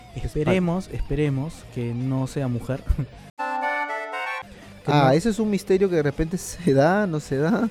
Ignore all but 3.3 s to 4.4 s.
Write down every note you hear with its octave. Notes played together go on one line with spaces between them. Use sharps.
C4 D4 A5
D4 D5 F#5
A4 E5
C5 F#5 A#5
G5 A5 C#6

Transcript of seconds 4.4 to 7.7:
Ah, no- ese es un misterio que de repente se da, no se da.